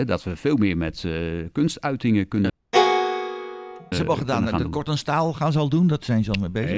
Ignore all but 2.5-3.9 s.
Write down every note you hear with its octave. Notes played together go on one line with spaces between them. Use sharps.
A#3 B3 F#4 G#4